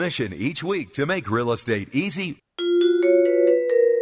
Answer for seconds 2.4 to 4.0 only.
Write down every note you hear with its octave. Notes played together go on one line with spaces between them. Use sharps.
F4
F#4
C#5
B4
B4
A#4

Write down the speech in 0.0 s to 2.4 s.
mission each week to make real estate easy,